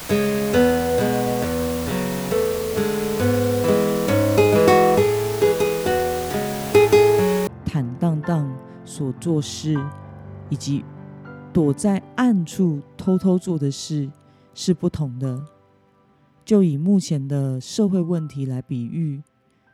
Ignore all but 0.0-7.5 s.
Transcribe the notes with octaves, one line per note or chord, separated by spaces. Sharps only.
C#3 G#3
E2 B3
B2 G#3
E2
C#3 F#3
E2 A3
D3 G#3
G#2 B3
E3 G#3
G#2 C#4
G#4
E3 G#3
F#4
A2 G#4
E3 G#3 G#4
G#4
E2 F#4
C#3 G#3
A2 G#4
G#4
F#3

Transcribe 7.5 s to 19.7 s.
坦荡荡所做事，以及躲在暗处偷偷做的事是不同的。就以目前的社会问题来比喻，